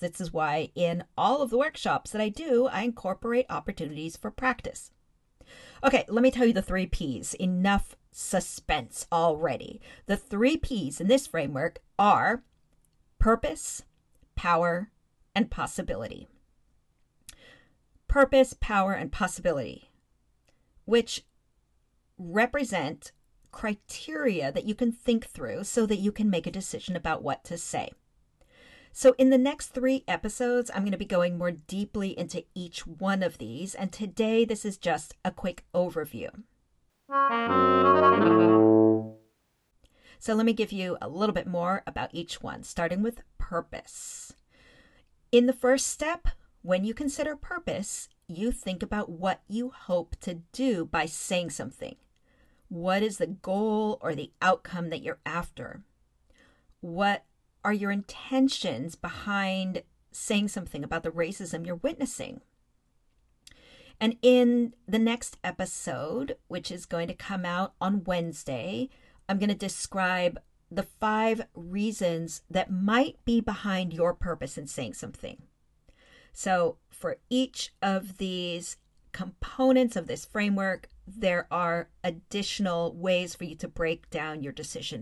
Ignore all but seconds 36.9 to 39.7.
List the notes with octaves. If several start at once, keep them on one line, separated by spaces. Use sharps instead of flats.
C#4
A#3
F#2 C4
C#4
D#4
C#4
A#3
A2 F3 A3
F#3
F3
F#3